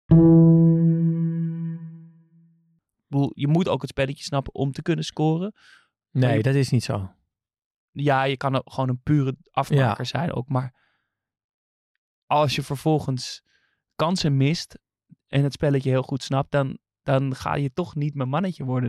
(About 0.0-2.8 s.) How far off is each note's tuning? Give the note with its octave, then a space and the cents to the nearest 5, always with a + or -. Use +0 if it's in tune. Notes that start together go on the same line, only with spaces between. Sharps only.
E3 +0